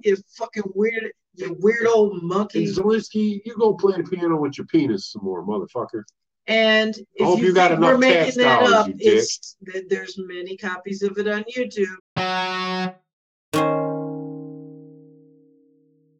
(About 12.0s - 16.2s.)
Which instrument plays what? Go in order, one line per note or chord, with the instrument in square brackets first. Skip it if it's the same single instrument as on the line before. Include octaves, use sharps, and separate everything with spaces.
[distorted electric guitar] F#3 F#4
[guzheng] D#3 C#4 C5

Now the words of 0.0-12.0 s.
you fucking weird, you weird old And monkey. Zelensky, you go play the piano with your penis some more, motherfucker. And if hope you, you got think enough we're making that up, it's there's many copies of it on YouTube.